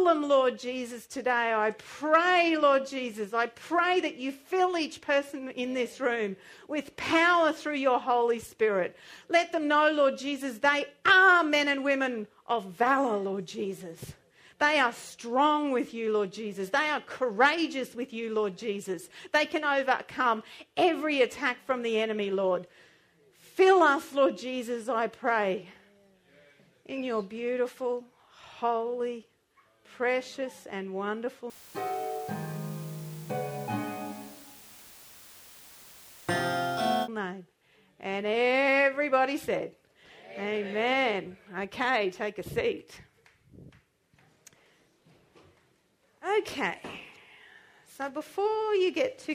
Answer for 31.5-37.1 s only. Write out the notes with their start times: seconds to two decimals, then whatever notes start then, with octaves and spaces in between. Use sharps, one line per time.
31.75 F4 G4 A4 D#5 F#5
32.28 D#3 F3 G#3
33.29 C#3 G#3 B4 D5 F#5
33.68 G#3 C#4 D4 D#5 F#5 G#5
36.29 C3 F3 F4 D#6
36.77 A3 B3 E4